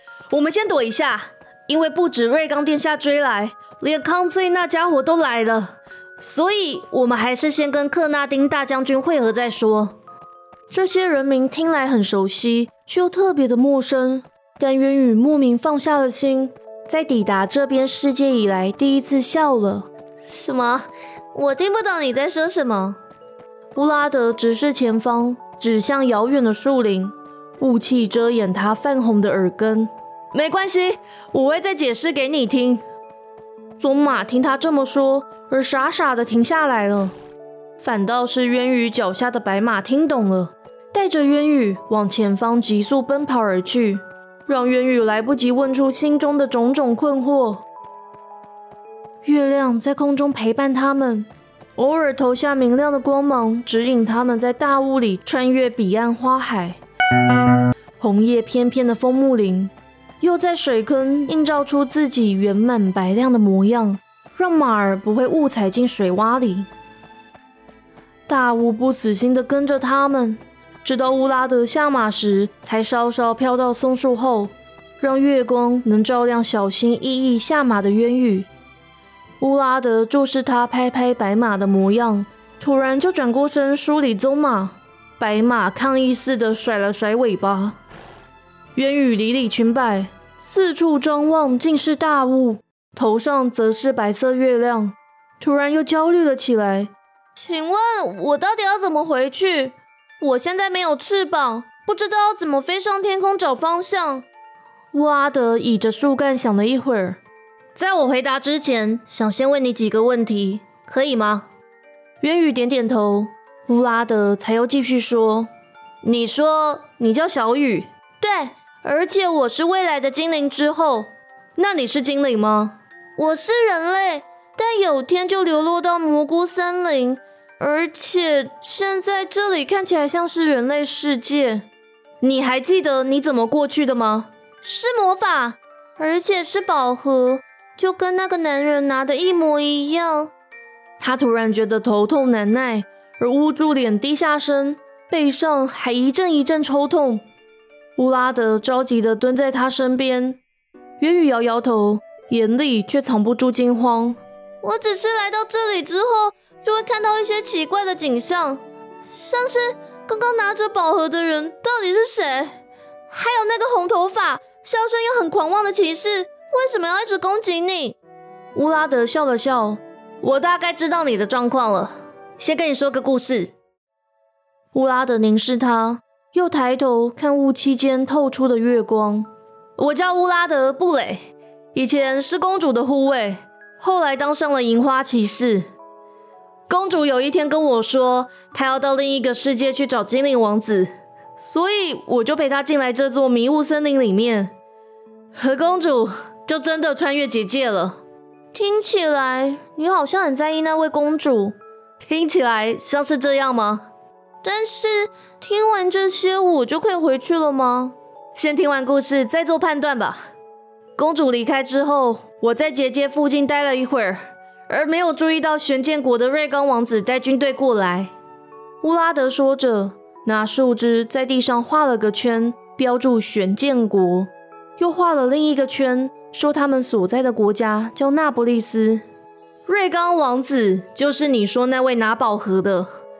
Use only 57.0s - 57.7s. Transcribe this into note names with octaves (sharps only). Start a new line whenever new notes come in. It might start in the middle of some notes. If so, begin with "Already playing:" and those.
Already playing: F#5
B2
B3
B2